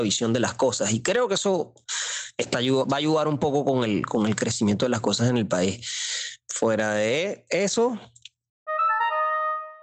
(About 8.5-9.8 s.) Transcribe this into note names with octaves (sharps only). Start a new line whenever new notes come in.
D#5
E6
A5
A#5
D#5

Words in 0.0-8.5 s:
visión de las cosas. Y creo que eso está, va a ayudar un poco con el, con el crecimiento de las cosas en el país. Fuera de eso,